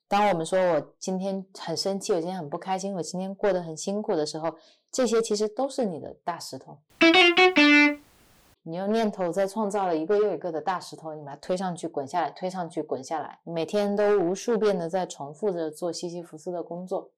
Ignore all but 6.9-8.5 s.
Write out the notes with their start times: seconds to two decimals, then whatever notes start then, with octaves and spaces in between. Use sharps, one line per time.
7.02 E4
7.15 F#4
7.21 F4
7.38 F#4
7.57 D4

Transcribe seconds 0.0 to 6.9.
当我们说我今天很生气，我今天很不开心，我今天过得很辛苦的时候，这些其实都是你的大石头。